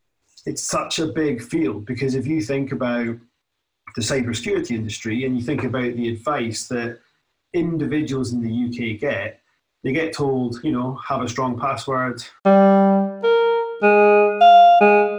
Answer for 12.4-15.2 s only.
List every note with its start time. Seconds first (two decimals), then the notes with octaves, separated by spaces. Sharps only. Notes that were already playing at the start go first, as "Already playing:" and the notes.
12.45 G3
13.23 A#4
13.83 G#3
14.41 F5
14.80 G#3